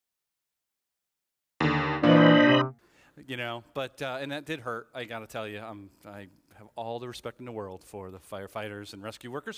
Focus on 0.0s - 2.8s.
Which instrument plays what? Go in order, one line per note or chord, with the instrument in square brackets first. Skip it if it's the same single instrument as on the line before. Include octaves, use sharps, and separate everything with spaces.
[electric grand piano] D#2 D3
[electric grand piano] A#2 A#3 [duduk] E3 [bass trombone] D4 [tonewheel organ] C5 D#5 B5
[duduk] C3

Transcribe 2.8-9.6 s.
you know, but, uh, and that did hurt, I gotta tell you. I'm, I have all the respect in the world for the firefighters and rescue workers